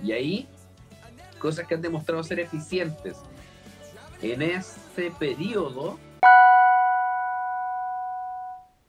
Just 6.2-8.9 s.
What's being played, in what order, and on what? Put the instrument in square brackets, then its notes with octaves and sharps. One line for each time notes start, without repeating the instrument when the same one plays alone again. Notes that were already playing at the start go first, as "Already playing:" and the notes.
[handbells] F#5 B5 F#6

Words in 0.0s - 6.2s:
Y ahí, cosas que han demostrado ser eficientes en ese periodo